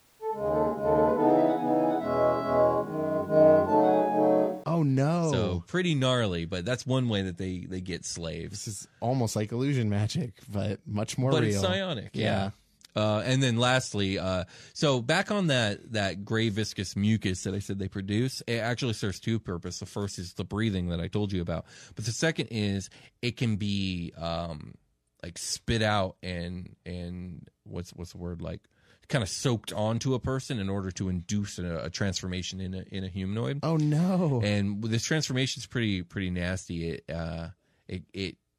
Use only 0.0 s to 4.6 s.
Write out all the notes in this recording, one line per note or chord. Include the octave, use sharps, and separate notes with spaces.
A4
D#2 C#3 G#3
G#4
A4
G#4
D#2 C#3 G#3
A4
A4
B4
C#3 E3 B3 D#4 A4
G#4
E5
F#5
C#3 E3 B3 D#4 G#5
G#5
F#5
E2 B2 G#3 C#4 E5
E2 B2 G#3 C#4
F#2 D#3 G#3
F#2 D#3 G#3
C#3 F#3 A3 D#4 A5
F#5
G#5
C#3 F#3 A3 D#4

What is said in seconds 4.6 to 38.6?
oh no. So pretty gnarly, but that's one way that they they get slaves. this is almost like illusion magic, but much more but real. it's psionic, Yeah. yeah. Uh, and then lastly, uh, so back on that that gray viscous mucus that I said they produce, it actually serves two purposes. The first is the breathing that I told you about, but the second is it can be um, like spit out and and what's what's the word like kind of soaked onto a person in order to induce a, a transformation in a in a humanoid. Oh no. and this transformation is pretty pretty nasty. It uh, it it